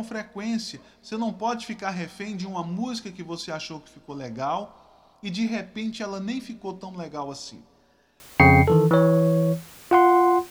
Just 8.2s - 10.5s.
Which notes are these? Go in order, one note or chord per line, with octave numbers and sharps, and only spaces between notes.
F2 C#3 G5 C7 C#7
D#3 E3 A4
E3 C#5
F4 F#5 C6